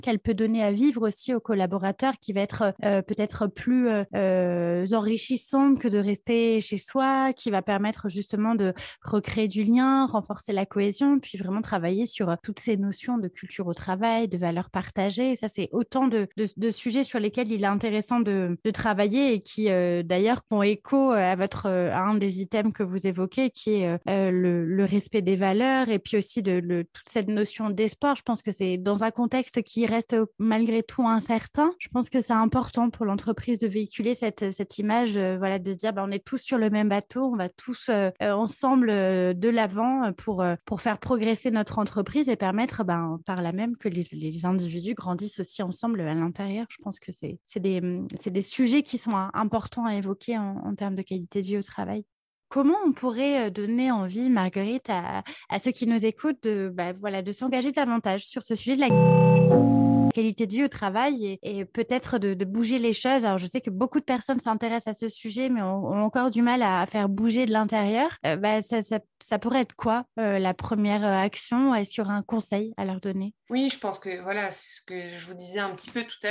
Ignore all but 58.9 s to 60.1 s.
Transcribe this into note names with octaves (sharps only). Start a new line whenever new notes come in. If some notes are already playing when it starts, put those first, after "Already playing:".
Already playing: C3 E3 G3 A5
A#2 F3 A#3 C#4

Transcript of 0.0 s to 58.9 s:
qu'elle peut donner à vivre aussi aux collaborateurs qui va être peut-être plus enrichissante que de rester chez soi, qui va permettre justement de recréer du lien, renforcer la la cohésion, puis vraiment travailler sur euh, toutes ces notions de culture au travail, de valeurs partagées. ça, c'est autant de, de, sujets sur lesquels il est intéressant de, de travailler et qui, euh, d'ailleurs, font écho euh, à votre à un des items que vous évoquez, qui est le, le, respect des valeurs et puis aussi de le, toute cette notion d'espoir. Je pense que c'est dans un contexte qui reste malgré tout incertain. Je pense que c'est important pour l'entreprise de véhiculer cette, cette image, voilà, de se dire, bah, on est tous sur le même bateau, on va tous ensemble de l'avant pour pour faire progresser notre entreprise et permettre ben, par là même que les, les individus grandissent aussi ensemble à l'intérieur. Je pense que c'est des, des sujets qui sont importants à évoquer en, en termes de qualité de vie au travail. Comment on pourrait euh, donner envie, Marguerite, à, ceux qui nous écoutent de, bah, voilà, de s'engager davantage sur ce sujet de la